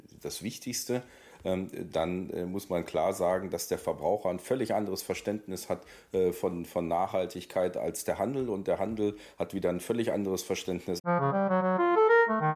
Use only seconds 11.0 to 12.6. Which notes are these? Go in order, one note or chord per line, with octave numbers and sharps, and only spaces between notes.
F3
C#3
G3
F#3
F#3
F4
A4
A#4
A3
D#3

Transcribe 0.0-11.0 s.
das Wichtigste, dann äh, muss man klar sagen, dass der Verbraucher ein völlig anderes Verständnis hat von, von Nachhaltigkeit als der Handel und der Handel hat wieder ein völlig anderes Verständnis